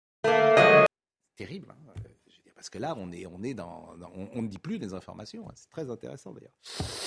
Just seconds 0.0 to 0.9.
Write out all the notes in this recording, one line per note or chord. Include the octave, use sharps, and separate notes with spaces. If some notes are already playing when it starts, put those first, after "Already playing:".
A3 A#3
F3 F#3 G#3 D#5